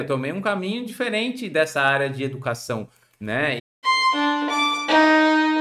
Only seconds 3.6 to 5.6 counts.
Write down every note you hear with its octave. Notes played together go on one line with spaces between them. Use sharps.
C6
D4
D6
D#4